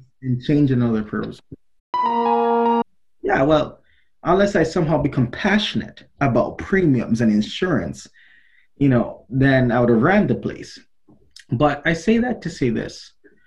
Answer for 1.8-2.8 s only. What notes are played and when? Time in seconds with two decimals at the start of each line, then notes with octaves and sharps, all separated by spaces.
1.94 B5
2.05 A#3 A#5
2.26 G#5
2.45 G#5
2.66 A#5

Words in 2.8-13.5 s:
Yeah, well, unless I somehow become passionate about premiums and insurance, you know, then I would have ran the place. But I say that to say this.